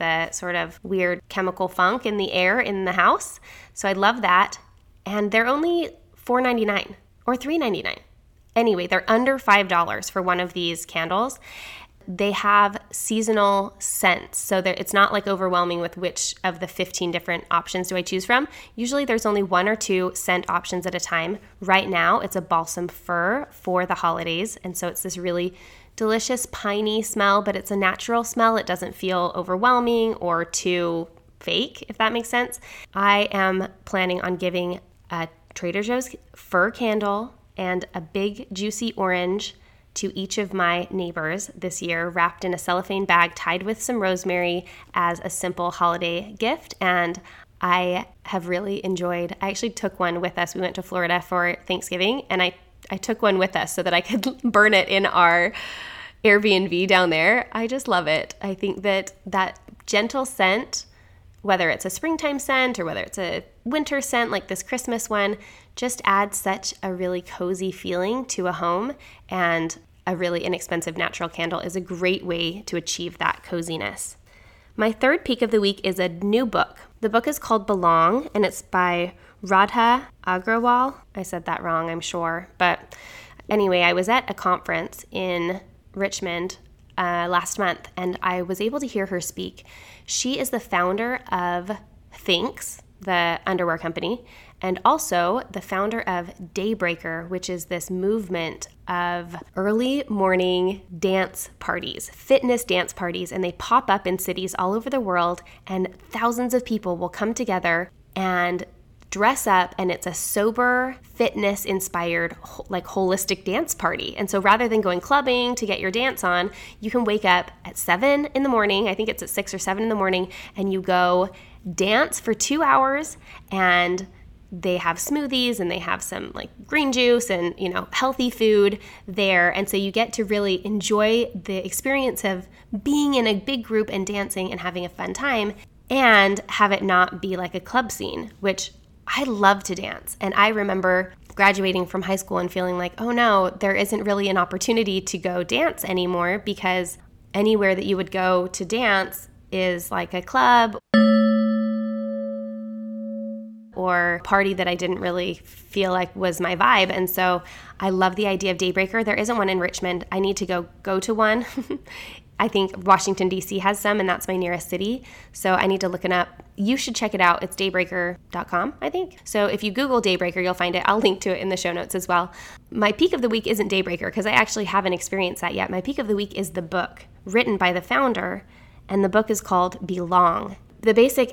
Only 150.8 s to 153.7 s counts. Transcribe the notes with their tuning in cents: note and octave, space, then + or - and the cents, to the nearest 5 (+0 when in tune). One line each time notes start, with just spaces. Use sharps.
A3 +0 C#5 +0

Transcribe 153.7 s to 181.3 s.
or party that I didn't really feel like was my vibe. And so I love the idea of Daybreaker. There isn't one in Richmond. I need to go go to one. I think Washington, D.C. has some, and that's my nearest city. So I need to look it up. You should check it out. It's daybreaker.com, I think. So if you Google Daybreaker, you'll find it. I'll link to it in the show notes as well. My peak of the week isn't Daybreaker because I actually haven't experienced that yet. My peak of the week is the book written by the founder, and the book is called Belong. The basic